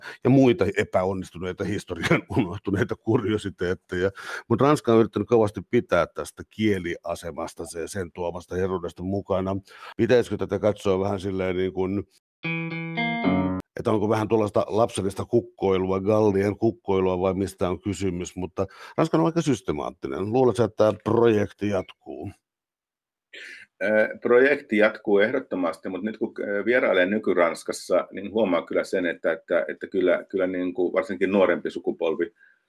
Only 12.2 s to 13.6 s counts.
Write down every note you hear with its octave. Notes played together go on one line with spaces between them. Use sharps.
E3
E3
A#3
F#2 D3